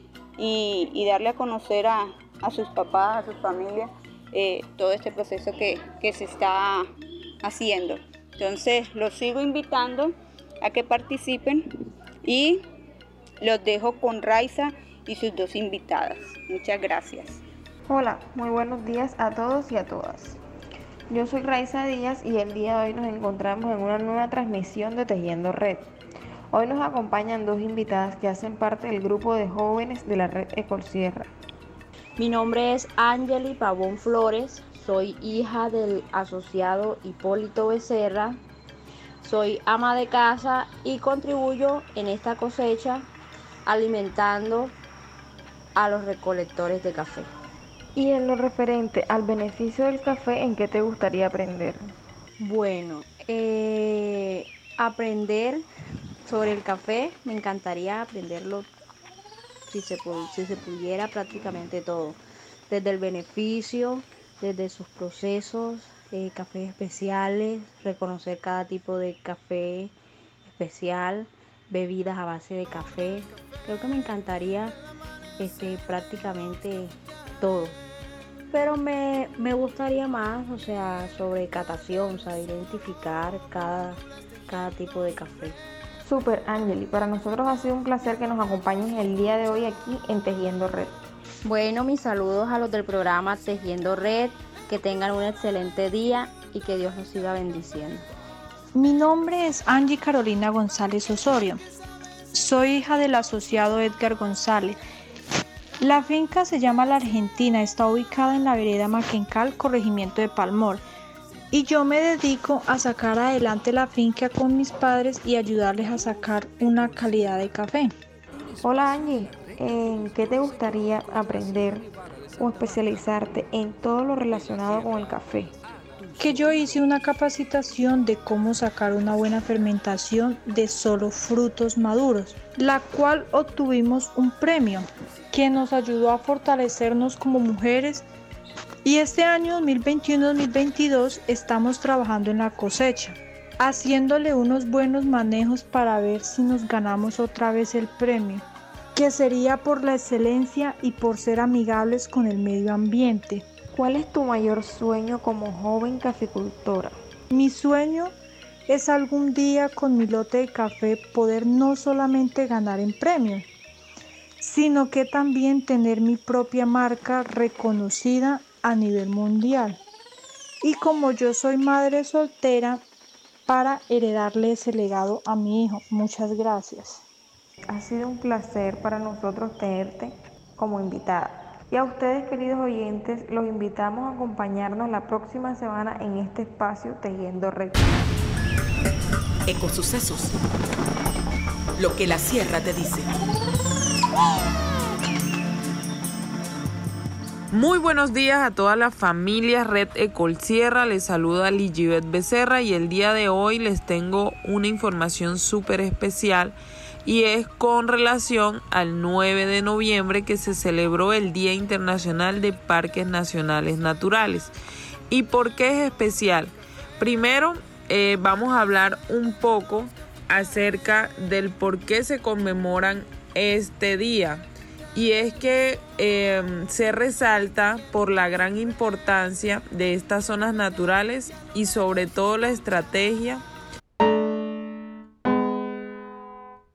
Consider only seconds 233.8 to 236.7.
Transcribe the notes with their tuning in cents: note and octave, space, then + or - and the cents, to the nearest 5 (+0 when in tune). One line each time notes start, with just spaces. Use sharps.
A3 -20 D4 +0 A#5 -5
G#3 +0 B3 +30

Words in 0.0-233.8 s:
y, darle a conocer a, sus papás, a sus familias, eh, todo este proceso que, se está haciendo. Entonces los sigo invitando a que participen y los dejo con Raiza y sus dos invitadas. Muchas gracias. Hola, muy buenos días a todos y a todas. Yo soy Raiza Díaz y el día de hoy nos encontramos en una nueva transmisión de Tejiendo Red. Hoy nos acompañan dos invitadas que hacen parte del grupo de jóvenes de la red Ecolsierra. Mi nombre es Angeli Pavón Flores, soy hija del asociado Hipólito Becerra, soy ama de casa y contribuyo en esta cosecha alimentando a los recolectores de café. Y en lo referente al beneficio del café, ¿en qué te gustaría aprender? Bueno, eh, aprender sobre el café me encantaría aprenderlo si se, pudiera prácticamente todo, desde el beneficio, desde sus procesos, eh, cafés especiales, reconocer cada tipo de café especial, bebidas a base de café. Creo que me encantaría este, prácticamente todo. Pero me, me gustaría más, o sea, sobre catación, saber identificar cada, cada tipo de café. Super Angeli, para nosotros ha sido un placer que nos acompañes el día de hoy aquí en Tejiendo Red. Bueno, mis saludos a los del programa Tejiendo Red, que tengan un excelente día y que Dios nos siga bendiciendo. Mi nombre es Angie Carolina González Osorio. Soy hija del asociado Edgar González. La finca se llama La Argentina, está ubicada en la vereda Maquencal, corregimiento de Palmor. Y yo me dedico a sacar adelante la finca con mis padres y ayudarles a sacar una calidad de café. Hola Angie, ¿en qué te gustaría aprender o especializarte en todo lo relacionado con el café? Que yo hice una capacitación de cómo sacar una buena fermentación de solo frutos maduros, la cual obtuvimos un premio que nos ayudó a fortalecernos como mujeres y este año 2021-2022 estamos trabajando en la cosecha, haciéndole unos buenos manejos para ver si nos ganamos otra vez el premio que sería por la excelencia y por ser amigables con el medio ambiente. ¿Cuál es tu mayor sueño como joven caficultora? Mi sueño es algún día con mi lote de café poder no solamente ganar en premios, sino que también tener mi propia marca reconocida a nivel mundial. Y como yo soy madre soltera, para heredarle ese legado a mi hijo. Muchas gracias. Ha sido un placer para nosotros tenerte como invitada. Y a ustedes, queridos oyentes, los invitamos a acompañarnos la próxima semana en este espacio Tejiendo Red. Ecosucesos. Lo que la sierra te dice. Muy buenos días a toda la familia Red Ecol Sierra. Les saluda Ligibet Becerra y el día de hoy les tengo una información súper especial y es con relación al 9 de noviembre que se celebró el Día Internacional de Parques Nacionales Naturales. ¿Y por qué es especial? Primero eh, vamos a hablar un poco acerca del por qué se conmemoran este día. Y es que em, se resalta por la gran importancia de estas zonas naturales y sobre todo la estrategia